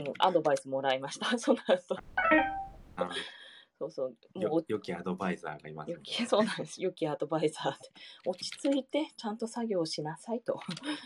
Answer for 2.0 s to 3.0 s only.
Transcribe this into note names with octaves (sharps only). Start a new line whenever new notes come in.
F#5
E5
D#4
G5